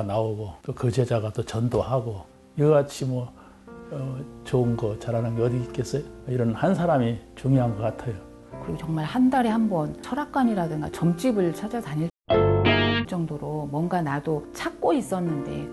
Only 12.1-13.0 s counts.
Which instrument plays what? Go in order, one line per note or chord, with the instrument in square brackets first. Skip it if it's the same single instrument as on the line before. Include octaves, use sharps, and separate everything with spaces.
[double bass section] G1 [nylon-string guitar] F#3 A3 F4 [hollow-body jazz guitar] A4 C5 E5
[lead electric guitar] A#3 [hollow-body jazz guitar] D#4 G#4 E5